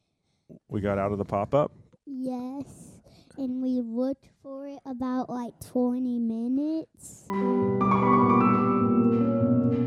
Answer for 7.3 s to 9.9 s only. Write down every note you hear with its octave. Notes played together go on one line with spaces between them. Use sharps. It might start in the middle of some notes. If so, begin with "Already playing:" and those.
Already playing: G3 B5
B3
B2
G3 D6
C#6
B3 B5
C#6
A#2
D6
G3 E6
B3
A#2
A#3
C#4
B2
A#3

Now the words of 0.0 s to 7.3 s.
We got out of the pop up. yes. And we looked for it about like 20 minutes.